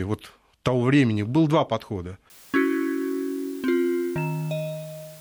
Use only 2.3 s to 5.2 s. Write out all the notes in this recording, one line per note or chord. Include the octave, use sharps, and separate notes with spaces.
C#4 E4 F#4
C4 F4
D#3 E7
D#5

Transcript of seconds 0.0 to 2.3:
вот того времени был два подхода.